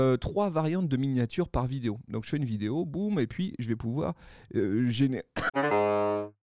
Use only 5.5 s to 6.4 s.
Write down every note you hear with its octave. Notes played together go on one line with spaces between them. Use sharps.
C#3
D3
G#2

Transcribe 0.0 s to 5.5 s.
trois variantes de miniatures par vidéo. Donc je fais une vidéo, boum, et puis je vais pouvoir générer,